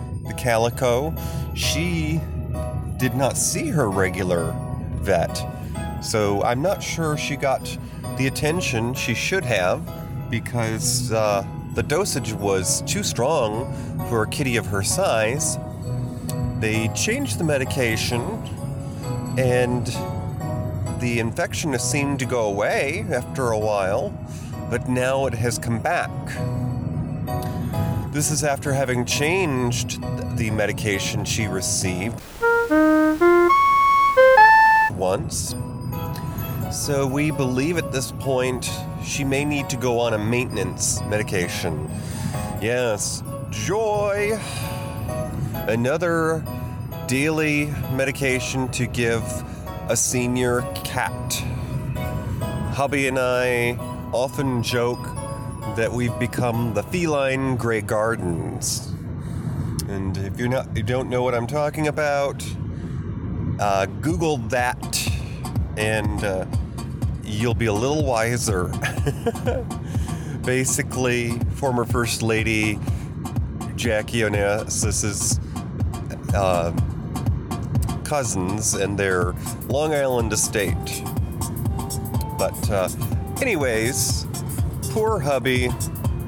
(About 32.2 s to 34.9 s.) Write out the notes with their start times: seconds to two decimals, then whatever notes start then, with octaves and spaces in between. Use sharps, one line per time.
32.42 A#4
32.70 D#4
33.21 F4
33.49 C#6
34.17 C5
34.37 A5